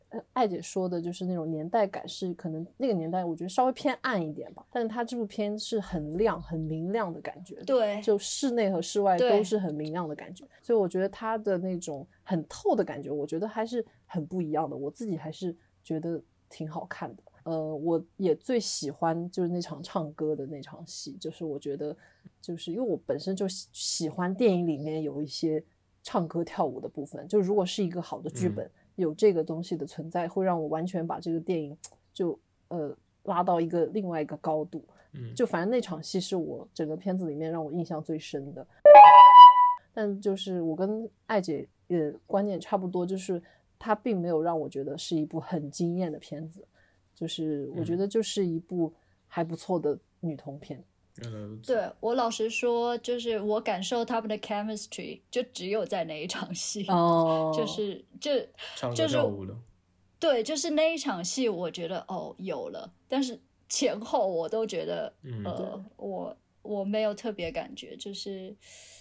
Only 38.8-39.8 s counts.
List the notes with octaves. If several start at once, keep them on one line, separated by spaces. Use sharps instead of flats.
D5
G#5
B5